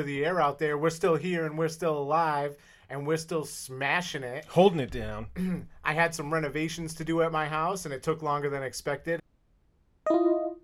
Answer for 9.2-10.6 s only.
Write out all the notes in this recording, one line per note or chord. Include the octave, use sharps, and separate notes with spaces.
E4 F4 D#5